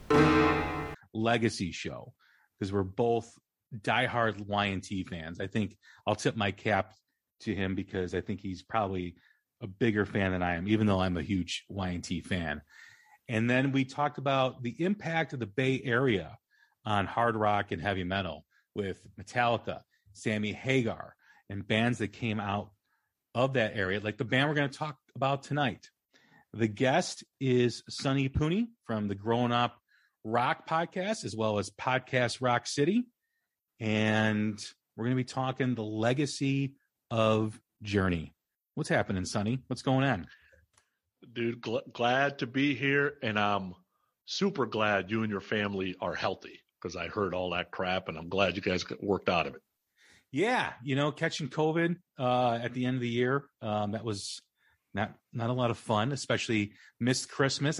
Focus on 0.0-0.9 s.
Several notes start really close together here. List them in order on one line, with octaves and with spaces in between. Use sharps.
D3 E2 D#3